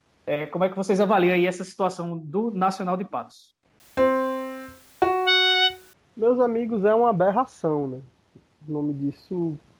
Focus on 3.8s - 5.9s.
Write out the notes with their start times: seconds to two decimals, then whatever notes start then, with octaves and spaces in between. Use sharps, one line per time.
3.97 C4
5.02 F#4
5.26 F#5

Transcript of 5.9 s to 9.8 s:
Meus amigos, é uma aberração, né? O nome disso